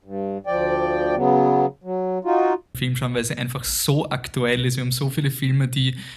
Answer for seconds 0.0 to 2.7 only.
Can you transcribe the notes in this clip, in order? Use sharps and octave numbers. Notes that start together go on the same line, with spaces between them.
G2
D2 F3 D5 G5
C#3 F#3 B3
F#3
D#4 F4 F#4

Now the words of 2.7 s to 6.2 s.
Filmschauen, weil sie einfach so aktuell ist. Wir haben so viele Filme, die,